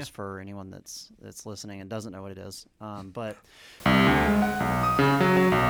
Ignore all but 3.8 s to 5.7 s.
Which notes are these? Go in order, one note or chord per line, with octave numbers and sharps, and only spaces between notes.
C2
D2
G#3
F#5
B1
D#6
C#3
F#3
F#3
B1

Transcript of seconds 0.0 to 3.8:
for anyone that's that's listening and doesn't know what it is. Um, but